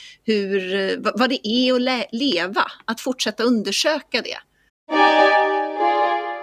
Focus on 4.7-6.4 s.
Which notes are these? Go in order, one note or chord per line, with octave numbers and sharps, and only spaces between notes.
D#4 G4 D5 G#5
F4 G#4 D5